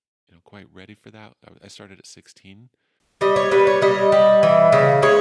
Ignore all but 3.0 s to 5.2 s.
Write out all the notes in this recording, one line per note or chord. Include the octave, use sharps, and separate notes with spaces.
G3 D#5
C#5
G3 B4
C#5
G3 D#5
G3
E3
C#3
G#3 C#5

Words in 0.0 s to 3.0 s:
you know, quite ready for that. I, started at 16,